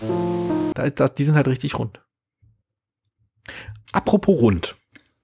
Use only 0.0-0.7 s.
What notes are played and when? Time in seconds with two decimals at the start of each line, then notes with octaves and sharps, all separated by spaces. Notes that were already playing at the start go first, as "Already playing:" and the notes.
Already playing: A2
0.09 F3
0.49 D#4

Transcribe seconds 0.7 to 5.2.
Da, da, die sind halt richtig rund. Apropos rund.